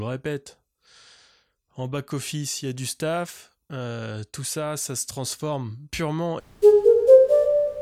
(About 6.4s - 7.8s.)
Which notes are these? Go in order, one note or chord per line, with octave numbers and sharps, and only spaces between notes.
G#4
A#4
C5
D5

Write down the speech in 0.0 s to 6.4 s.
le répète, en back-office, il y a du staff, euh, tout ça, ça se transforme purement